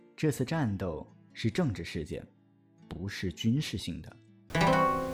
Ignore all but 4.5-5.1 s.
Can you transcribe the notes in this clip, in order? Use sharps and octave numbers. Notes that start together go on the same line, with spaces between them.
E3
G3
C4
F#4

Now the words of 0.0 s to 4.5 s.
这次战斗是政治事件，不是军事性的，